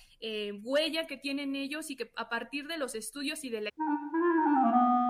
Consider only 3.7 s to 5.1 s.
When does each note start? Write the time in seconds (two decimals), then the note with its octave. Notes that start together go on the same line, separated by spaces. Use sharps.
3.79 D#4
3.88 D4
4.13 E4
4.21 F4
4.29 E4
4.38 D#4
4.46 D4
4.55 C4
4.64 A#3
4.72 B3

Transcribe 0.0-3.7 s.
eh, huella que tienen ellos y que a partir de los estudios y de la